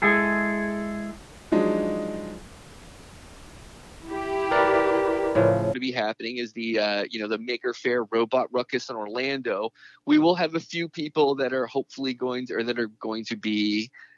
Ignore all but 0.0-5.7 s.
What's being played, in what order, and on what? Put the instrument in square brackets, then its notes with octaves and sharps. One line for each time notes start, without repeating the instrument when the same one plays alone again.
[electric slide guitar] G#3 E4 G#4 A4
[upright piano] F3 F#3 G#3 D4 D#4
[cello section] E4 G4
[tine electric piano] A#4 B4 D5
[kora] A2 C#3 F3